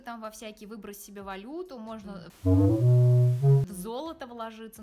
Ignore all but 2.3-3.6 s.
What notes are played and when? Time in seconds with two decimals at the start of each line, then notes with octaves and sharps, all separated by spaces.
2.45 F#2
2.56 G2
2.67 A2
2.77 B2
3.40 C#3